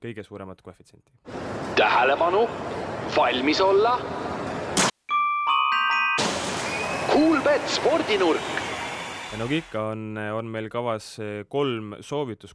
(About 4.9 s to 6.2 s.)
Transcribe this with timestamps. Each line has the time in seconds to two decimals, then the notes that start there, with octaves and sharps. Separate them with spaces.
5.09 D6 D7
5.47 A#5 C6 C#6 D#6 D#7 F#7
5.72 G6 B6 F7
5.90 A#5 B6 D#7